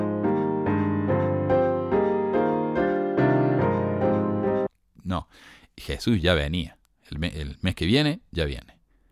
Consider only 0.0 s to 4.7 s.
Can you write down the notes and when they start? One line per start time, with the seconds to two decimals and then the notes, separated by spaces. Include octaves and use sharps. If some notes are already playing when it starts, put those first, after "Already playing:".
Already playing: G#2 F3 G#3
0.23 D#3 G3 A#3
0.66 G2 D#3 G#3
1.08 G2 D3 F3 C4
1.49 F3 C4 G4 C5
1.92 G3 A#3 D#4 G#4
2.33 D#3 A#3 F4 G#4 C5
2.75 G3 D4 F4 C5
3.17 C3 D#3 G3 D4 F4
3.59 G2 F3 G#3 D#4 A#4
4.01 G#2 F3 G#3 C4 G4
4.43 G3 C4 D#4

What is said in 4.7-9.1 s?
no. Jesús ya venía. El, el mes que viene, ya viene.